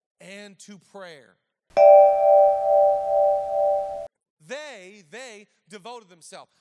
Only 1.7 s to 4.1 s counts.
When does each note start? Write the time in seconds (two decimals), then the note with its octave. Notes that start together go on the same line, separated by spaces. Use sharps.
1.77 D5 E5 G5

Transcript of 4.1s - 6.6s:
They, they devoted themselves.